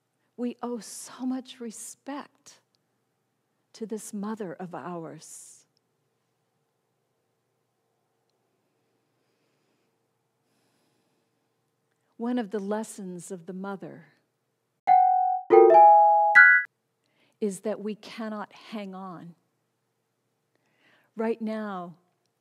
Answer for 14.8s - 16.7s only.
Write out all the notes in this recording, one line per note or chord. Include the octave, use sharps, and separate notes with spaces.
F#5 G5
F4 F#4 A4 A#4 G5
E5 G#5
F6 F#6 G#6 B6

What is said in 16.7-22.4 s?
is that we cannot hang on. Right now,